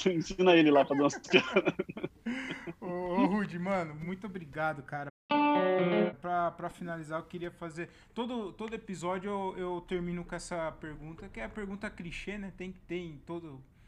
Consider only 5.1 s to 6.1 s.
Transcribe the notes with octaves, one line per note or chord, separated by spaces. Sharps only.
D4
F#3
F3
G#3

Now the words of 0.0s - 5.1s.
ensina ele lá pra dar umas ô, ô, Rudy, mano, muito obrigado, cara.